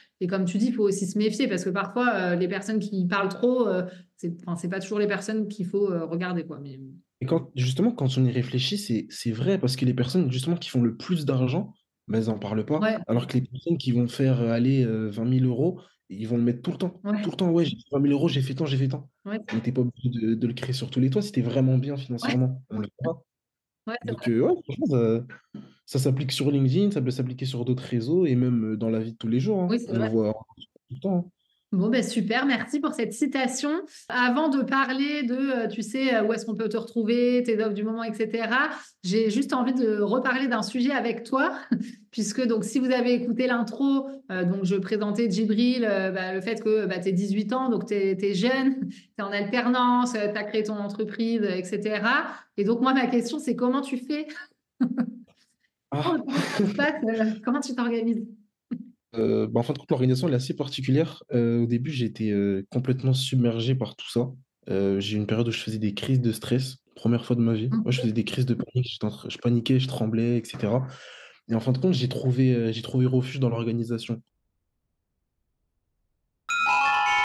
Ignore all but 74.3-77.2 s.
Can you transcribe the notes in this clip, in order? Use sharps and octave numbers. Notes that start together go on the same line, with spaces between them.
E6 F6 D#7
G#5 A5 B5 E7
C#6 A6
B5 C6
C#7 F7 G7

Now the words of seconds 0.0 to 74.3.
Et comme tu dis, il faut aussi se méfier parce que parfois euh, les personnes qui parlent trop, c'est enfin c'est pas toujours les personnes qu'il faut regarder quoi. Mais Et quand, justement, quand on y réfléchit, c'est, c'est vrai, parce que les personnes, justement, qui font le plus d'argent, mais elles n'en parlent pas. ouais, Alors que les personnes qui vont faire euh, aller euh, 20 000 euros, ils vont le mettre tout le temps. ouais, Tout le temps, ouais, j'ai fait 20 000 euros, j'ai fait tant, j'ai fait tant. ouais, Mais t'es pas obligé de, de le créer sur tous les toits t'es vraiment bien financièrement. On le fait pas. ouais, c'est Donc, euh, ouais, franchement, ça, ça s'applique sur LinkedIn, ça peut s'appliquer sur d'autres réseaux et même euh, dans la vie de tous les jours. hein. Oui, On le voit tout le temps. hein. Bon, ben super, merci pour cette citation. Avant de parler de, euh, tu sais, euh, où est-ce qu'on peut te retrouver, tes offres du moment, etc., j'ai juste envie de reparler d'un sujet avec toi, puisque donc si vous avez écouté l'intro, euh, donc je présentais Djibril, euh, bah, le fait que bah, tu 18 ans, donc tu es, jeune, tu es en alternance, tu as créé ton entreprise, etc. Et donc moi, ma question, c'est comment tu fais? Ah, Comment tu t'organises? Euh, bah, en fin de compte, l'organisation est assez particulière. Euh, au début, j'ai été euh, complètement submergé par tout ça. J'ai eu une période où je faisais des crises de stress, première fois de ma vie. Mhm. Moi, je faisais des crises de panique, je paniquais, je tremblais, etc. Et en fin de compte, j'ai trouvé, j'ai trouvé refuge dans l'organisation.